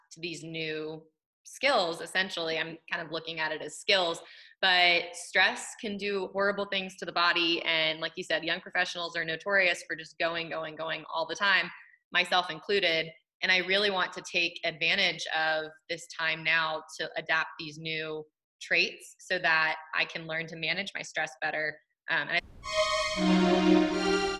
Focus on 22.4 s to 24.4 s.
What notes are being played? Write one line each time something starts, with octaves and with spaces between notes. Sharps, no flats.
D#5 C6 C#6
F#3 D#4 F4
G4 F6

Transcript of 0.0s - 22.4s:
to these new skills essentially i'm kind of looking at it as skills but stress can do horrible things to the body. And like you said young professionals are notorious for just going going going all the time myself included. And i really want to take advantage of this time now to adapt these new traits so that i can learn to manage my stress better. Um, and i